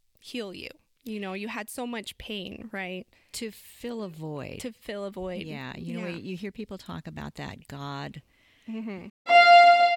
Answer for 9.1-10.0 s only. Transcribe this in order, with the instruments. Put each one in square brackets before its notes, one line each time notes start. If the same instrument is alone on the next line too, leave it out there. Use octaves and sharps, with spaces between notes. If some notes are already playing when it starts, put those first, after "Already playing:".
[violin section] F5